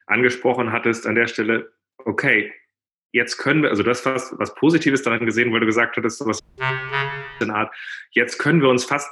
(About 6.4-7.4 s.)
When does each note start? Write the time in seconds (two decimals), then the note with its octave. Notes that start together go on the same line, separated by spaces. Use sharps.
6.60 C3
6.91 C#3